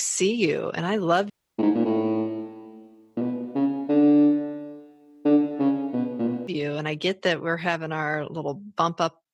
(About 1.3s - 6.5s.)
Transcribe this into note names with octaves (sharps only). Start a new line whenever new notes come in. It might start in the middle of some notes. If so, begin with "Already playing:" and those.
A2
G#2
A#2
A2
A#2
B2
C#3
D3
D3
C#3
B2
A#2
B2